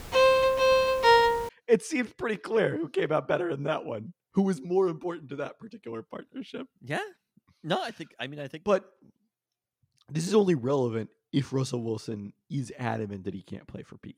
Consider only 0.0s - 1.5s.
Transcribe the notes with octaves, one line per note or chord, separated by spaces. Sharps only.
C5
C5
A#4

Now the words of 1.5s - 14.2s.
it seems pretty clear who came out better in that one. Who was more important to that particular partnership? Yeah. No, I think. I mean, I think. But this is only relevant if Russell Wilson is adamant that he can't play for Pete